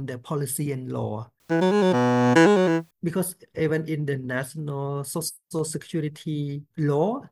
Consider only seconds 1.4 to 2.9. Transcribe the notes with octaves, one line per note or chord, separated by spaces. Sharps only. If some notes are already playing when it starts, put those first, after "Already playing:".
E3
F#3
G#3
F#3
B2
E3
G#3
F#3
E3